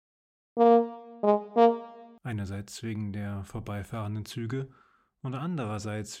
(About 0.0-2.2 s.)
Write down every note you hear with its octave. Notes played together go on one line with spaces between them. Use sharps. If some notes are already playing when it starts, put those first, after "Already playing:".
A#3
G#3
A#3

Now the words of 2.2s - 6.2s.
Einerseits wegen der vorbeifahrenden Züge und andererseits